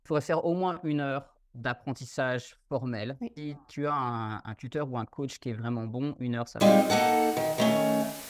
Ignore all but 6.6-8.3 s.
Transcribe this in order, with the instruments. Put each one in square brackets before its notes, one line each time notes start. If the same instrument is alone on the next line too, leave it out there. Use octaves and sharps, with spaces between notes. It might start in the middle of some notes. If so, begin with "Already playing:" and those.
[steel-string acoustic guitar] G3 G#3 C4 D#4 F4
A#3 D#4 A4 F#5
D#3
D#3 A3 C#4